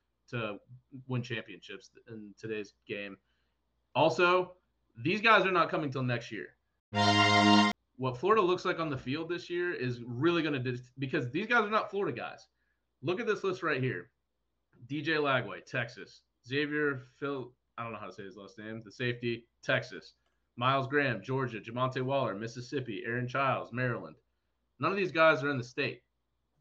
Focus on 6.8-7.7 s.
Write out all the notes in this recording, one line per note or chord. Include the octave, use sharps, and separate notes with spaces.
G#2 F5 A#5 C6